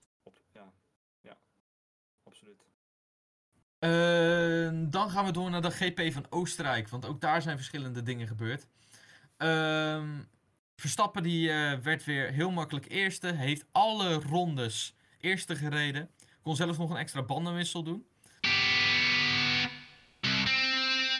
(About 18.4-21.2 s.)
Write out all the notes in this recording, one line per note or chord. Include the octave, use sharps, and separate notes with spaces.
B3 G4
C2
C4